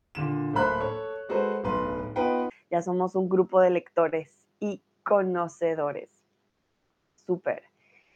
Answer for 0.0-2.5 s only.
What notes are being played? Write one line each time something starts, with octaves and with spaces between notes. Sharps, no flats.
A#2 D3 E7
D1 A3 A#3 C5 B5 F#6
A4 C#5
G#3 F#4 A4 B4 C5
D1 B1 B4 C6
B3 D#4 F4 B4 F#5 G5